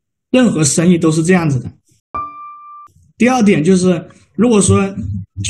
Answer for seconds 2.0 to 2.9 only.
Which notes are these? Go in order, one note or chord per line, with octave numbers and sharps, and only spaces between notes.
D6